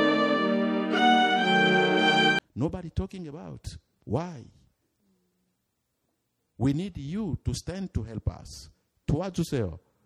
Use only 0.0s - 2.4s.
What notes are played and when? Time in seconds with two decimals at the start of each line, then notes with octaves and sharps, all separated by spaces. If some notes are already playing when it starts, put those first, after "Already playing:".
Already playing: D#3 A3 C4 D#4 D5
0.39 G3 A#3 D#4
0.91 F#5
1.43 D#3 F#3 A3 G5
1.95 G5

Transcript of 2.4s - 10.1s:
nobody talking about? Why? We need you to stand to help us. 도와주세요.